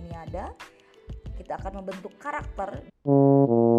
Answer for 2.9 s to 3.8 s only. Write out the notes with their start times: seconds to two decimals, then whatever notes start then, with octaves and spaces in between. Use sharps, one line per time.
3.07 C#3
3.48 A#2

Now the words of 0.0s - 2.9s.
ini ada. Kita akan membentuk karakter